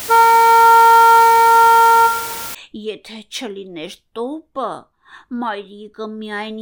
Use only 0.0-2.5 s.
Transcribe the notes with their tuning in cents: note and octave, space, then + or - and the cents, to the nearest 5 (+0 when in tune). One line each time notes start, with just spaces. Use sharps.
A#4 -25